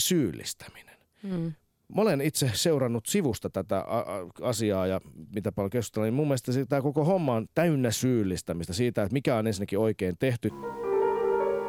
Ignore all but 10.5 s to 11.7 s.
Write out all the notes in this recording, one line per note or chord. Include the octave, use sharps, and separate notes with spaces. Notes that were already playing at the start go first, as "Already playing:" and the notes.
Already playing: C#2
A#4
G4
A4
A#4
G4
A4
A#4
C#5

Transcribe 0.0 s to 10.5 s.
syyllistäminen. Mm. Mä olen itse seurannut sivusta tätä asiaa ja mitä paljon keskustellaan, niin mun mielestä tämä koko homma on täynnä syyllistämistä siitä, että mikä on ensinnäkin oikein tehty.